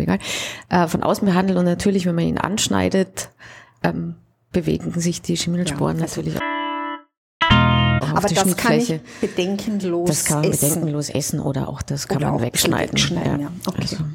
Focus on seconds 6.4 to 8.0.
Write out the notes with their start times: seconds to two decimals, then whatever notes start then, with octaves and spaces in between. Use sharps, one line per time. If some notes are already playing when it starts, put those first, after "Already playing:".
Already playing: D4 E4
7.42 E4
7.50 E2 B2 G#3 B3 D#4 F4